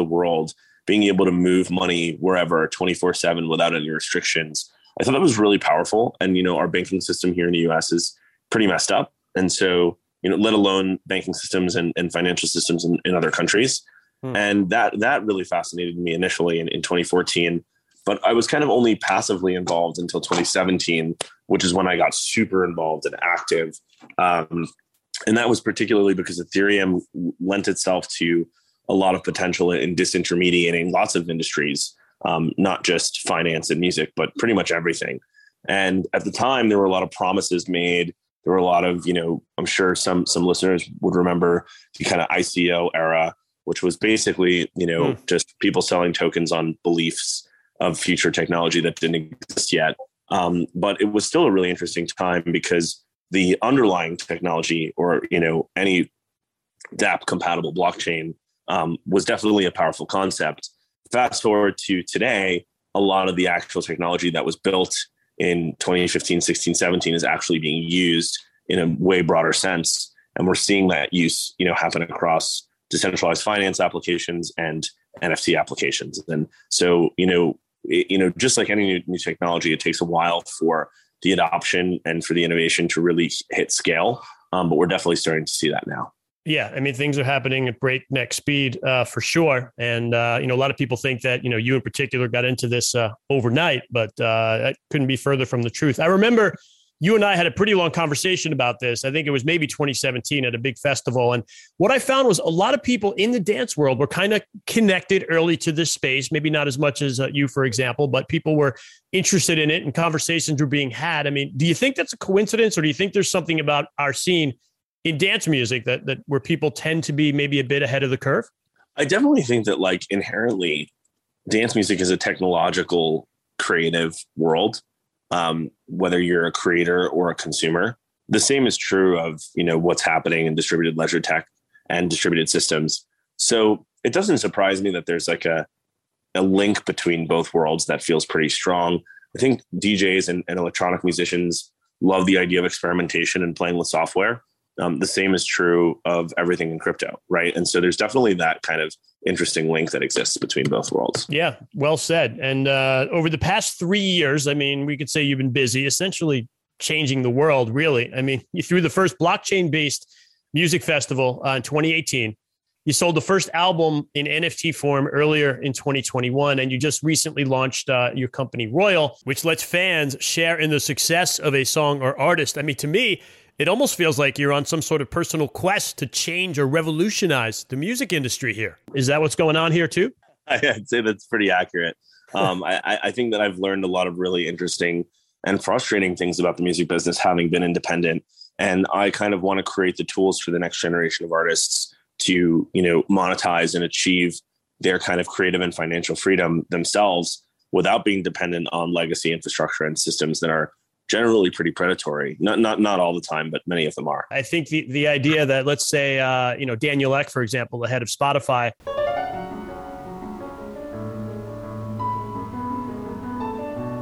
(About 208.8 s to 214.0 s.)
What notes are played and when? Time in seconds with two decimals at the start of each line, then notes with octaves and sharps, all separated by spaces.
208.87 C#5
208.97 D5
209.07 F5
209.16 C#3 F#5
209.33 F#3
209.51 C#2
209.68 C#4
209.86 C#3
210.05 F#3
210.22 C#2
210.40 C#4
210.58 G#3
210.75 D4
210.93 A2
211.11 A2
211.28 G#3
211.46 D4
211.63 A2
211.81 A2
211.98 C#3 B5
212.16 G#3
212.35 F#2
212.53 B3
212.70 C#3
212.88 G#3
213.05 F#2
213.23 B3
213.40 A3 A5
213.59 D4
213.76 B2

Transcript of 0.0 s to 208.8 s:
world, being able to move money wherever 24 7 without any restrictions. I thought that was really powerful. And, you know, our banking system here in the US is pretty messed up. And so, you know, let alone banking systems and, and financial systems in, in other countries. Hmm. And that that really fascinated me initially in, in 2014 but I was kind of only passively involved until 2017, which is when I got super involved and active. Um, and that was particularly because Ethereum lent itself to a lot of potential in disintermediating lots of industries, um, not just finance and music, but pretty much everything. And at the time, there were a lot of promises made. There were a lot of, you know, I'm sure some some listeners would remember the kind of ICO era, which was basically, you know, mm. just people selling tokens on beliefs of future technology that didn't exist yet. Um, but it was still a really interesting time because the underlying technology or you know any DApp compatible blockchain um, was definitely a powerful concept. Fast forward to today, a lot of the actual technology that was built in 2015, 16, 17 is actually being used in a way broader sense. And we're seeing that use, you know, happen across decentralized finance applications and NFT applications. And so, you know, you know, just like any new, new technology, it takes a while for the adoption and for the innovation to really hit scale. Um, but we're definitely starting to see that now. Yeah, I mean things are happening at breakneck speed uh, for sure, and uh, you know a lot of people think that you know you in particular got into this uh, overnight, but uh, that couldn't be further from the truth. I remember you and I had a pretty long conversation about this. I think it was maybe 2017 at a big festival. And what I found was a lot of people in the dance world were kind of connected early to this space, maybe not as much as uh, you, for example, but people were interested in it and conversations were being had. I mean, do you think that's a coincidence or do you think there's something about our scene in dance music that, that where people tend to be maybe a bit ahead of the curve? I definitely think that like inherently dance music is a technological creative world um, whether you're a creator or a consumer. The same is true of you know what's happening in distributed ledger tech and distributed systems. So it doesn't surprise me that there's like a a link between both worlds that feels pretty strong. I think DJs and, and electronic musicians love the idea of experimentation and playing with software. Um, the same is true of everything in crypto, right? And so there's definitely that kind of interesting link that exists between both worlds. Yeah, well said. And uh, over the past three years, I mean, we could say you've been busy, essentially changing the world, really. I mean, you threw the first blockchain based music festival uh, in 2018. You sold the first album in NFT form earlier in 2021, and you just recently launched uh, your company Royal, which lets fans share in the success of a song or artist. I mean, to me, it almost feels like you're on some sort of personal quest to change or revolutionize the music industry here. Is that what's going on here too? I'd say that's pretty accurate. Um, I, I, think that I've learned a lot of really interesting and frustrating things about the music business having been independent. And I kind of want to create the tools for the next generation of artists to, you know, monetize and achieve their kind of creative and financial freedom themselves without being dependent on legacy infrastructure and systems that are generally pretty predatory. Not not not all the time, but many of them are. I think the the idea that let's say uh, you know Daniel Ek, for example, the head of Spotify,